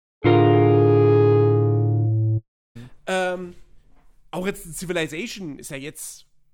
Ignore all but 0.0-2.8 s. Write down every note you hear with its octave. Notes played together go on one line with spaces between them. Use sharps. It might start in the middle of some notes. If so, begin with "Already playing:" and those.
A2 D3 F4 G#4 A#4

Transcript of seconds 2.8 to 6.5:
Ähm, auch jetzt Civilization ist ja jetzt,